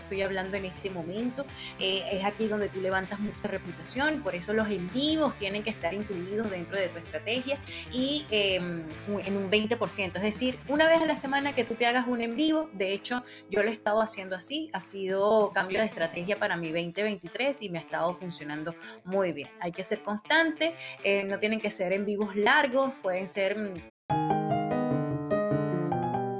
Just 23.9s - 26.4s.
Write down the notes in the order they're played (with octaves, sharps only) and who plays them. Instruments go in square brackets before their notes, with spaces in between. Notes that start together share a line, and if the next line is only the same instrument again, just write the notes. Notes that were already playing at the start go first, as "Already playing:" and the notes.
[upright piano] D#3 G#5
G#3 G5
D#3 F5
B3 D#5
D3
D3
G#3 D#5
D3
F3
B2 G5
G#5
G3 G5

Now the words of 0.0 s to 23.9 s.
estoy hablando en este momento. Eh, es aquí donde tú levantas mucha reputación, por eso los en vivos tienen que estar incluidos dentro de tu estrategia y em, en un 20%, es decir, una vez a la semana que tú te hagas un en vivo, de hecho yo lo he estado haciendo así, ha sido cambio de estrategia para mi 2023 y me ha estado funcionando muy bien. Hay que ser constante, eh, no tienen que ser en vivos largos, pueden ser mm,